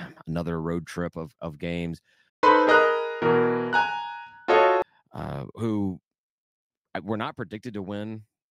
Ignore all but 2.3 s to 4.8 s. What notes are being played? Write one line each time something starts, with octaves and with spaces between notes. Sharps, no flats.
D#4 A4 B4 C5 B5 C6
G#4 A#4 D#5 A#5 B5 F#6
B2 E3 A#4
G#5 A#5 F#6
F4 F#4 A4 C#5 D#5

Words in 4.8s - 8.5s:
Uh, who I- we're not predicted to win